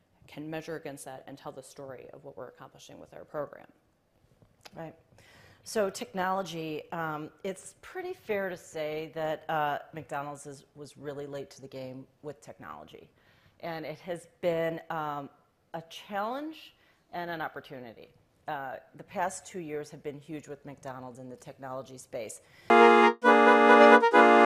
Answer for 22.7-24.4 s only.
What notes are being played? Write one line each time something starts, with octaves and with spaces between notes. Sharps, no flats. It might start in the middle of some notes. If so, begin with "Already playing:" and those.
Already playing: A#3 F4 G#4
A#4
A#4
A#3 D4 G#4 B4
B4
B4
D5
B4
A#4
A#3 D4 F4 G#4 B4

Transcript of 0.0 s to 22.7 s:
can measure against that and tell the story of what we're accomplishing with our program. Right. So technology, um, it's pretty fair to say that uh, McDonald's is, was really late to the game with technology. And it has been um, a challenge and an opportunity. Uh, the past two years have been huge with McDonald's in the technology space.